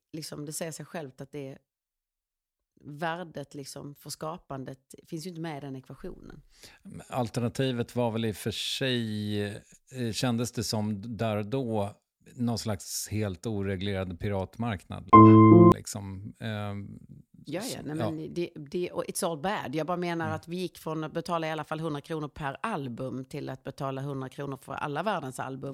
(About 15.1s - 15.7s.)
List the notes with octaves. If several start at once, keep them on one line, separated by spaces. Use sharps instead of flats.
A2 C6
F3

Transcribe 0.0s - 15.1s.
liksom, det säger sig självt att det är värdet liksom för skapandet finns ju inte med i den ekvationen. Alternativet var väl i och för sig, eh, kändes det som där och då, någon slags helt oreglerad piratmarknad.